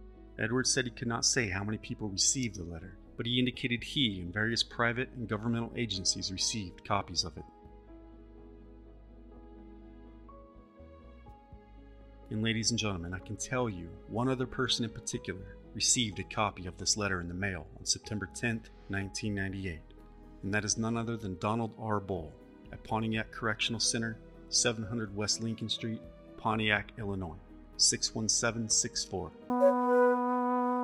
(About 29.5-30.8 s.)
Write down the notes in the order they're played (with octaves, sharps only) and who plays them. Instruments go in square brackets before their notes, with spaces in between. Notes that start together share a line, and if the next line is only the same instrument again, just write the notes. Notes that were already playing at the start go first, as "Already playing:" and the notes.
Already playing: [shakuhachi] B3
[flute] C#5
B4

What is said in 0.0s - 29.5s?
Edwards said he could not say how many people received the letter, but he indicated he and various private and governmental agencies received copies of it. And ladies and gentlemen, I can tell you one other person in particular received a copy of this letter in the mail on September 10, 1998, and that is none other than Donald R. Bull at Pontiac Correctional Center, 700 West Lincoln Street, Pontiac, Illinois, 61764,